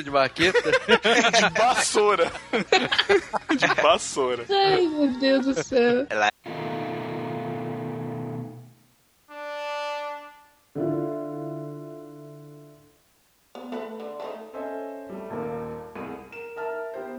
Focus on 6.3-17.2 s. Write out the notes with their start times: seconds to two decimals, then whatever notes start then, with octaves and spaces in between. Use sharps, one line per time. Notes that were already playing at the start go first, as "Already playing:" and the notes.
6.46 B2 D#3 A3 D#4 F4
9.30 D4
10.75 D3 E4 F4
13.55 B3
13.72 A3 B4
14.00 D3
14.20 A3 C4 D#4
14.53 C#4 A4 C5 D#5 E5 G#5
15.10 G3 A3
15.30 D#1 D#2 A#3
15.96 C2 G#4 D#7
16.31 A#4 E7
16.56 A#4 E5 A5 F6
16.94 B3 G4 C5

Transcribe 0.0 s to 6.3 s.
de baqueta? de vassoura. de vassoura. Ai, meu Deus do céu. Ela